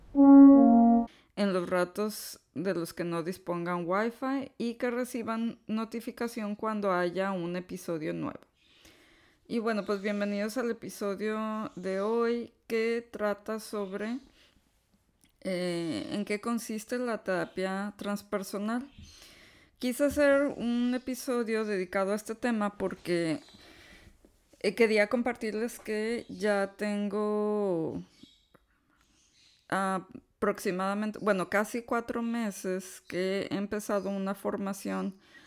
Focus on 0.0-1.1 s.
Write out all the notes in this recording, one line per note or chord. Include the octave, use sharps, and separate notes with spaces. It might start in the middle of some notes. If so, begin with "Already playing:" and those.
C#4
A#3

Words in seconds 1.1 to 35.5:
en los ratos de los que no dispongan Wi-Fi y que reciban notificación cuando haya un episodio nuevo. Y bueno, pues bienvenidos al episodio de hoy que trata sobre eh, en qué consiste la terapia transpersonal. Quise hacer un episodio dedicado a este tema porque eh, quería compartirles que ya tengo aproximadamente, bueno, casi cuatro meses que he empezado una formación